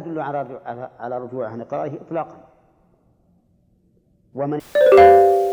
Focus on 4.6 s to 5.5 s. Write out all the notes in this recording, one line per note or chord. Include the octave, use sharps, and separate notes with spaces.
D5
C5
B4
G4
F5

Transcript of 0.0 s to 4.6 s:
يدل على على رجوعه عن إقراره إطلاقا. ومن